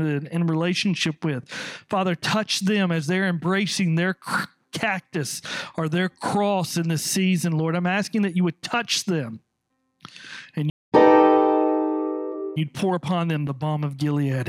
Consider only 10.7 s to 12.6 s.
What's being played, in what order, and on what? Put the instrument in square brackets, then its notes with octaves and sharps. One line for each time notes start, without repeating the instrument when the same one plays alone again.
[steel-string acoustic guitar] D#4 G4 A4 B4 D#5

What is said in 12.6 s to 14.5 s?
you'd pour upon them the balm of Gilead